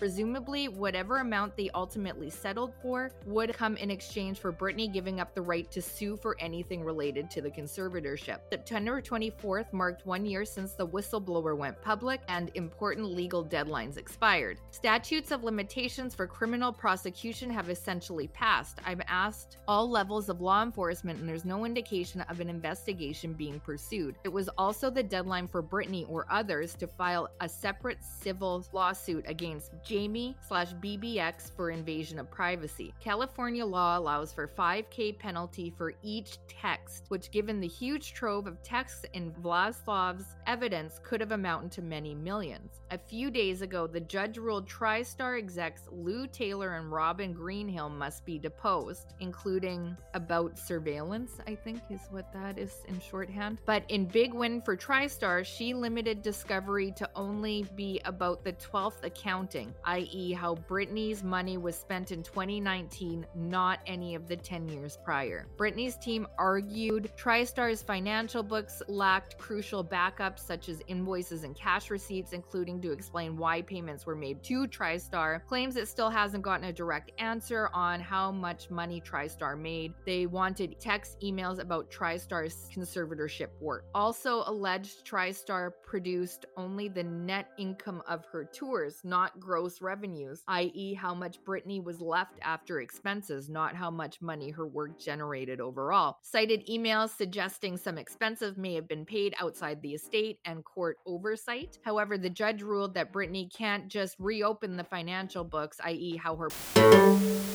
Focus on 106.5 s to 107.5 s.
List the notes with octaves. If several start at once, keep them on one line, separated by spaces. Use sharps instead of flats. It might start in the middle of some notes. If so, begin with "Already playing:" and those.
A2 A3
G3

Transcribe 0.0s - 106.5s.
Presumably, whatever amount they ultimately settled for would come in exchange for Britney giving up the right to sue for anything related to the conservatorship. September 24th marked one year since the whistleblower went public and important legal deadlines expired. Statutes of limitations for criminal prosecution have essentially passed. I've asked all levels of law enforcement, and there's no indication of an investigation being pursued. It was also the deadline for Britney or others to file a separate civil lawsuit against Jamie slash BBX for invasion of privacy. California law allows for 5K penalty for each text, which, given the huge trove of texts in Vlasov's evidence, could have amounted to many millions. A few days ago, the judge ruled TriStar execs Lou Taylor and Robin Greenhill must be deposed, including about surveillance, I think is what that is in shorthand. But in big win for TriStar, she limited discovery to only be about the 12th accounting, i.e., how Britney's money was spent in 2019, not any of the 10 years prior. Britney's team argued TriStar's financial books lacked crucial backups such as invoices and cash receipts, including to explain why payments were made to TriStar. Claims it still hasn't gotten a direct answer on how much money TriStar made. They wanted text emails about TriStar's conservatorship work. Also alleged TriStar produced only the net income of her tours, not gross revenues, i.e., how much Britney was left after expenses, not how much money her work generated overall. Cited emails suggesting some expenses may have been paid outside the estate and court oversight. However, the judge ruled that Britney can't just reopen the financial books, i.e., how her